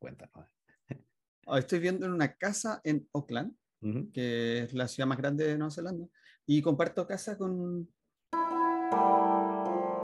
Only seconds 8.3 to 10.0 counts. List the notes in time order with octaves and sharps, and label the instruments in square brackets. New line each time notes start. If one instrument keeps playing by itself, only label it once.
[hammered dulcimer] E4
E4 F#5
G3 A3 A#4 D5
F3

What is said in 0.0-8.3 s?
Cuéntanos. Ah, estoy viendo en una casa en Auckland, que es la ciudad más grande de Nueva Zelanda, y comparto casa con